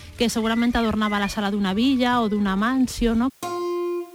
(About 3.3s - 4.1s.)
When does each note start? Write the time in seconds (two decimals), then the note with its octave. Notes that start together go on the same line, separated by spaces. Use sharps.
3.43 F4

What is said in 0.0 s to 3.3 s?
que seguramente adornaba la sala de una villa o de una mansión, ¿no?